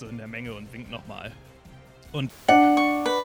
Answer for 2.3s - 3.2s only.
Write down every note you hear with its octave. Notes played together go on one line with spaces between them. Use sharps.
D4 F#5
C#6
B4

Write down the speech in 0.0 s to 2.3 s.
so in der Menge und winkt nochmal. Und